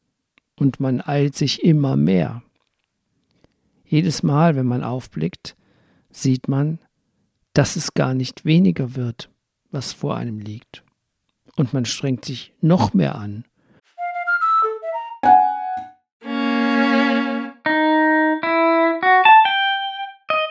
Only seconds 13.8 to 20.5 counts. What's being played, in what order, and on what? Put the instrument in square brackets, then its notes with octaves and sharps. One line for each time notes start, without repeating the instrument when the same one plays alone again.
[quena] F5
F5
F6
E6
A4
E5
A#5
[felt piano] F#5 G#5
[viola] A#3 C#4
[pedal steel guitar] D#4
E4
F#4
A5
G5
D#5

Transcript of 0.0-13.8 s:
Und man eilt sich immer mehr. Jedes Mal, wenn man aufblickt, sieht man, dass es gar nicht weniger wird, was vor einem liegt. Und man strengt sich noch mehr an.